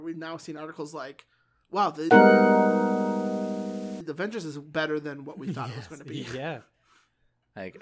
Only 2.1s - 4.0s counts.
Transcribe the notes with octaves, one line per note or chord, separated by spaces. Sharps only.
G3 G#3 B3 D#4 A#4 F#5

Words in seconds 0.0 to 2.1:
we've now seen articles like, "Wow, the,